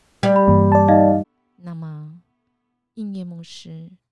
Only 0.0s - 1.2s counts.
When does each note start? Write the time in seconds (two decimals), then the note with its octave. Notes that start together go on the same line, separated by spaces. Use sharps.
0.23 G3
0.36 B5
0.48 G2 E3 A#3
0.72 D5 A5
0.88 D#4 D#5 F5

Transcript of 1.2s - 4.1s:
：“那么。”应验牧师，